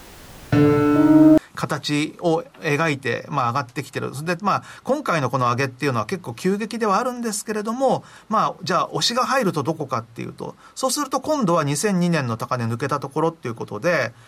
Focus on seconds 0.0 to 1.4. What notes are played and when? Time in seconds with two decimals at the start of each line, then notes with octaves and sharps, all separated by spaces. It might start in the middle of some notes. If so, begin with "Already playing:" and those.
0.52 D3
0.96 D#4